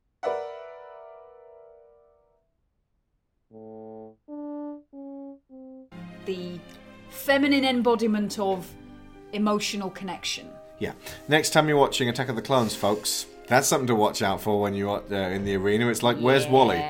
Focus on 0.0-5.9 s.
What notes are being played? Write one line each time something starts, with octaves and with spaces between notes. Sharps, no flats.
A#4 B4 D5 E5 F#5
A2
D4
C#4
C4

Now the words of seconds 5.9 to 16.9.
The feminine embodiment of emotional connection. Yeah. Next time you're watching Attack of the Clones, folks, that's something to watch out for when you're uh, in the arena. It's like, where's Wally?